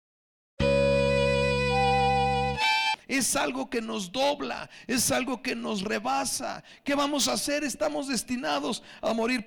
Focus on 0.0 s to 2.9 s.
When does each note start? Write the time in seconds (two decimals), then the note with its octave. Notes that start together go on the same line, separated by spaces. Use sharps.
0.60 C#2 B4 C#5
1.71 G5
2.57 G5 A5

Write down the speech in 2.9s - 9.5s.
Es algo que nos dobla, es algo que nos rebasa. ¿Qué vamos a hacer? Estamos destinados a morir.